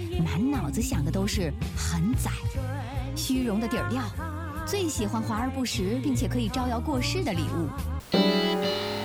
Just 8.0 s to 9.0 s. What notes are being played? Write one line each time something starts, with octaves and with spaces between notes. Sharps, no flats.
F#3 G3 D4 E4 F#4 G#4 F#7
G#2 D5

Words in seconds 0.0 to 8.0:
满脑子想的都是很宰、虚荣的底儿料，最喜欢华而不实并且可以招摇过市的礼物。